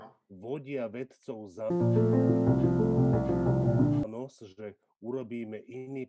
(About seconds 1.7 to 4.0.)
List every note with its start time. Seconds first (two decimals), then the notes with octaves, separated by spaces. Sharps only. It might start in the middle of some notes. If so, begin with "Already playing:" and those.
Already playing: F3
1.80 A#2
1.96 A3
2.13 C4
2.29 F3
2.47 C2
2.63 F3
2.79 A3
2.96 C3
3.13 C2
3.29 F3
3.46 C2
3.63 A#2
3.79 D3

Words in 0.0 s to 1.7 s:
no. vodia vedcov za